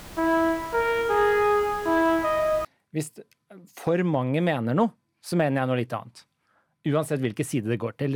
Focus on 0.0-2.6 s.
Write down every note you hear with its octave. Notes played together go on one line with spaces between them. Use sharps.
E4
A#4
G#4
E4
D#5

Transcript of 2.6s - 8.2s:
Hvis for mange mener noe, så mener jeg noe litt annet. Uansett hvilken side det går til.